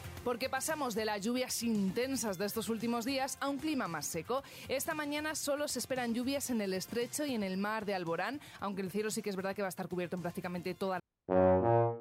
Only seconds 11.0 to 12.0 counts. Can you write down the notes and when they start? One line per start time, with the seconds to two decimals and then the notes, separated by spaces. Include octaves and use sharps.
11.29 F#2
11.61 A#2